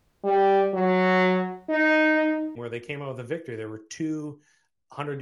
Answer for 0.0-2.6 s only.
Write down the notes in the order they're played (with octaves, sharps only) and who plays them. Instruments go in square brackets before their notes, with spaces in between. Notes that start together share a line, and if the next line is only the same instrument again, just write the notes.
[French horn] G3
F#3
D#4